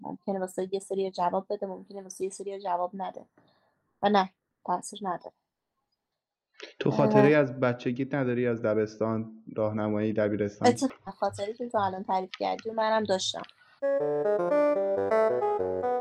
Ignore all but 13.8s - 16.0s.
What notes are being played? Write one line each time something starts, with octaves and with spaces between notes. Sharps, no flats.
C#4
D3
G#3
F3
D4
G3
G2
A3
B2
G#4
F#2
B3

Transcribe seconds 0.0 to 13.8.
ممکنه واسه یه سری جواب بده ممکنه واسه یه سری جواب نده. و نه تاثیر نداره. تو خاطره از بچگیت نداری؟ از دبستان راهنمایی دبیرستان؟ خاطری که تو الان تعریف کردی و منم داشتم.